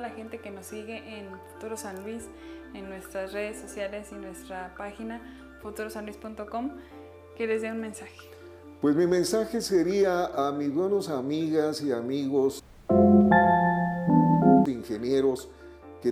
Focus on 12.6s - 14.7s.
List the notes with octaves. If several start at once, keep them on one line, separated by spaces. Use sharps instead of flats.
F#2 G#3 F4 F#4 C5 E5
F3 C5 F5 G#5 A5 A6
E3 G3 B3 D4 A5
G3 C4 F4 G#4 F5